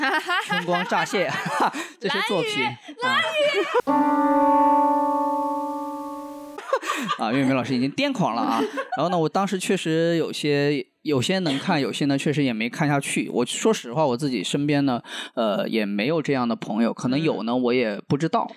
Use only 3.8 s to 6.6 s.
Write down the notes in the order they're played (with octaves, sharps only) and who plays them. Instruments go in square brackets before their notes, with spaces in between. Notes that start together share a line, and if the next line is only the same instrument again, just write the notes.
[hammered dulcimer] C#4 D4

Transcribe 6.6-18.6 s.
啊，岳明老师已经癫狂了啊！然后呢，我当时确实有些有些能看，有些呢确实也没看下去。我说实话，我自己身边呢，呃，也没有这样的朋友，可能有呢，我也不知道。